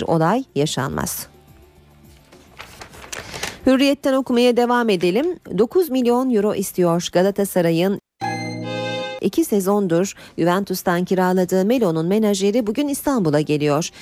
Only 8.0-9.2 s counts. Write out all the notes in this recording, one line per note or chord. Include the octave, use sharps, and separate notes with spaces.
A#2 F3 B3 D#4 G5 G#5 C7
G#4 C5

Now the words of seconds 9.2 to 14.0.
2 sezondur Juventus'tan kiraladığı Melo'nun menajeri bugün İstanbul'a geliyor.